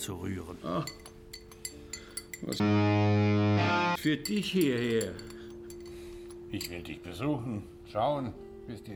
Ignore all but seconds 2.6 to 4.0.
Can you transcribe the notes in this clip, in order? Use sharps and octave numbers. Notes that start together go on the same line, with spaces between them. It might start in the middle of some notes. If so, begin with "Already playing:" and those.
Already playing: G#2
F3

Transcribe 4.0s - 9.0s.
führt dich hierher? Ich will dich besuchen, schauen, wie es dir